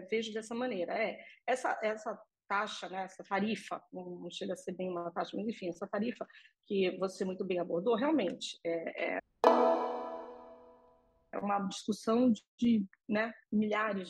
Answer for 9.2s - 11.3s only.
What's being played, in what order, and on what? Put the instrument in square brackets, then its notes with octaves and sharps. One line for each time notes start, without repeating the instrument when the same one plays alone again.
[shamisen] B3 E4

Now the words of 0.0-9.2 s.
vejo dessa maneira. É essa essa taxa, né, essa tarifa, não chega a ser bem uma taxa, mas enfim, essa tarifa que você muito bem abordou, realmente é,